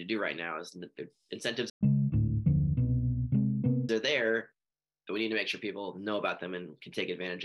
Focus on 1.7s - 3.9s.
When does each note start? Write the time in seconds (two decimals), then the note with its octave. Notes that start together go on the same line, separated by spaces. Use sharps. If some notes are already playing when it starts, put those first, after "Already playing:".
1.83 C#3 G#3
2.12 G#1 D2 A2
2.46 F#1 D#2 D3 F3
2.77 C2 B2
3.32 C3 G#3
3.64 C3 A#3 B3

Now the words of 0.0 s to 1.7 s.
to do right now is that the incentives